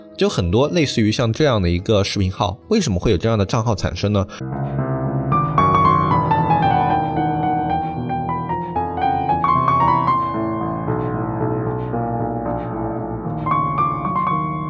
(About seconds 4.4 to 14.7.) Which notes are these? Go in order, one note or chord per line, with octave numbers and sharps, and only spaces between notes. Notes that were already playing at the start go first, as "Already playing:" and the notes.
Already playing: C2
C#2
C3
C#2
G#1 D6
F#2 C#6
C#6
G#1 C6
E1 B5
A5
E2
G#5
E1 G5
F#5
D#2 G5
D#3 F#5
D#2 F#5
E2 G5
B2
G5
E2
B5
F3 A#5
F2 G#5
F#5
F#1 G5
E2 G#5
C#6
C6
C3
C#6
E2 A#5
B5
A1 C6
A2
A1
B1
A2
B1
B1
A#2
B1
A#1
A2
A#1
D#2
C6
C#3 C#6
D#2 D6
F#3 C#6
C6
D#2 C#6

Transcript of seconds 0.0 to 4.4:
就很多类似于像这样的一个视频号，为什么会有这样的账号产生呢？